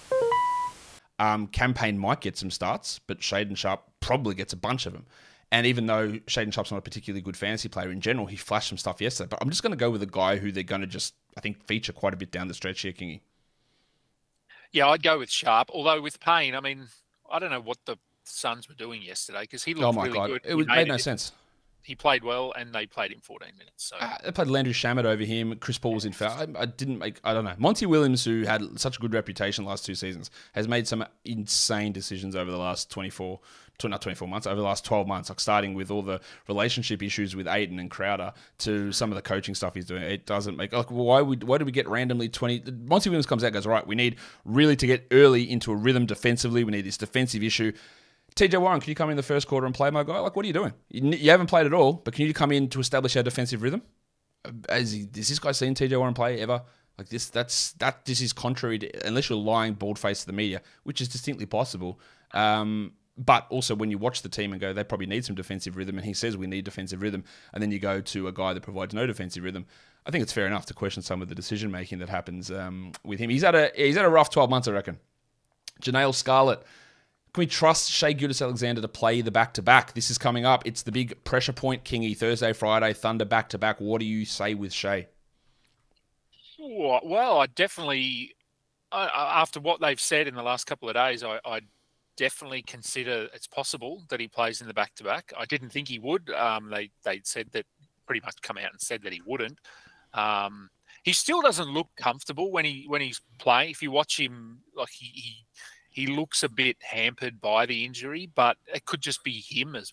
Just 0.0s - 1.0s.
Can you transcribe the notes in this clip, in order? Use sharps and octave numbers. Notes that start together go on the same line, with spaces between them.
C5
A#4
B5